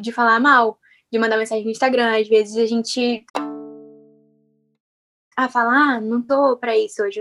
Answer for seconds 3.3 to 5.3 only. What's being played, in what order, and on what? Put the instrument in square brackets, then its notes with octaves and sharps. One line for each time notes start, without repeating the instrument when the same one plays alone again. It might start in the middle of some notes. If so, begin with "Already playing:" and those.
[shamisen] D3 A3